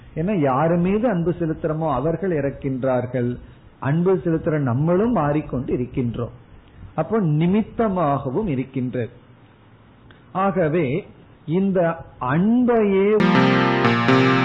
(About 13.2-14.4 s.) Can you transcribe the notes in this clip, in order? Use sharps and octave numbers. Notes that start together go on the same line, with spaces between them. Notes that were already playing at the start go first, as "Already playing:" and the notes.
Already playing: F3 G3 A#3
C3
A#2
C3